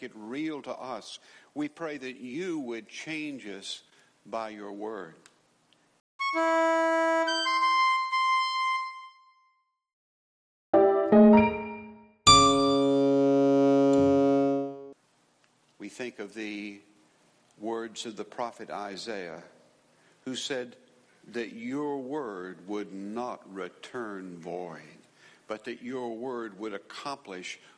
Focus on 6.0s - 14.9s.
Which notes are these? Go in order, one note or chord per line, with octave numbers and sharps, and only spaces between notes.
C#6
E4
G6
C6
C6
C6
E4 G4 D5
A3 G#4 D#5
A#5 D7
C#3 D6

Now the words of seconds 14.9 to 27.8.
we think of the words of the prophet Isaiah, who said that your word would not return void, but that your word would accomplish